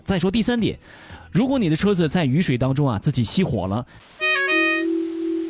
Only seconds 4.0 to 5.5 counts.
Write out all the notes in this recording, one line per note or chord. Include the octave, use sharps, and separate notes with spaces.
F#4 D#5
C#5
E4 D#5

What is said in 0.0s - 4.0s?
再说第三点，如果你的车子在雨水当中啊自己熄火了，